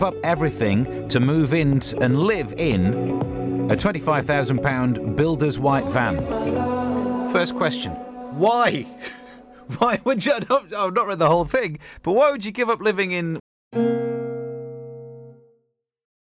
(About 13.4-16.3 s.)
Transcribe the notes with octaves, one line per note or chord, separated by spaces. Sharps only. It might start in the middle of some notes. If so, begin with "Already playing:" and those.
C3 A#3